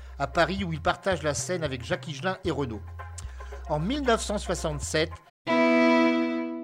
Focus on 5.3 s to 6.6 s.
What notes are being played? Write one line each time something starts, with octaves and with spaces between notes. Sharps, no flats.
B3 E4